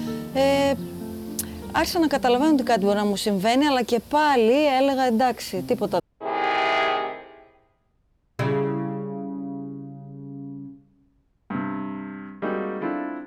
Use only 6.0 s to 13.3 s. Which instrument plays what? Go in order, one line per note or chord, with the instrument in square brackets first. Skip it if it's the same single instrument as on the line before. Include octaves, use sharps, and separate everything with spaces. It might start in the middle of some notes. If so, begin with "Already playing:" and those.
[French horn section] A2 C3 D#3 E4 G4 G#4
[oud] C#3 G3 E4
[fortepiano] G2 C3
G3 G#3 A#3 C4 D#4 F#4
C4 D4 E4 F4 A4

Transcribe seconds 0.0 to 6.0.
Ε, άρχισα να καταλαβαίνω ότι κάτι μπορεί να μου συμβαίνει, αλλά και πάλι έλεγα εντάξει, τίποτα